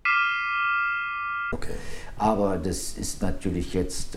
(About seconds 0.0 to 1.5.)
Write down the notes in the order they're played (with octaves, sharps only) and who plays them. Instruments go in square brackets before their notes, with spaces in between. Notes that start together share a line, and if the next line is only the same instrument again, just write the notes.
[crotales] D6 F6 B6 C7 D#7 E7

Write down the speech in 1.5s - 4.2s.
Okay. Aber das ist natürlich jetzt,